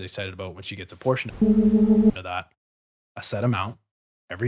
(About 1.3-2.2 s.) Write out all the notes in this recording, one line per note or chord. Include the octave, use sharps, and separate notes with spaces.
G#3 A3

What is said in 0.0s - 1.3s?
excited about when she gets a portion